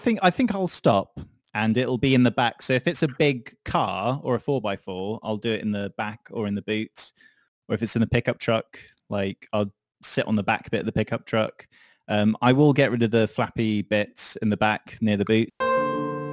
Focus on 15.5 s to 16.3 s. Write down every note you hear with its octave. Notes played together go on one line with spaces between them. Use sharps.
A#3 C5
D3
D3